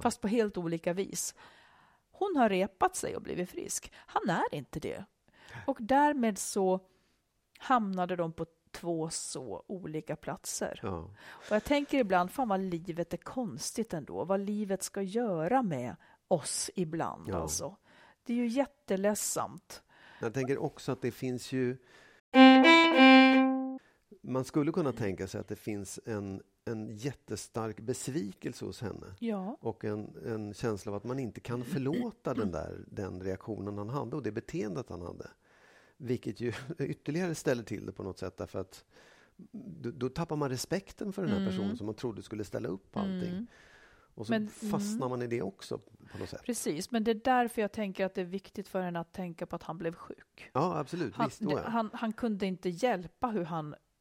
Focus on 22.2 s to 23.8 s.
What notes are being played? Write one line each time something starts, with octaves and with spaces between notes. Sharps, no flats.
C4
E4
C4